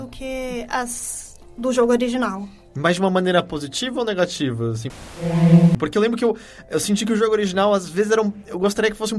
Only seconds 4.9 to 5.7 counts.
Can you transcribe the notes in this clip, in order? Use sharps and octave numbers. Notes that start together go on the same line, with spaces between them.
E3 F3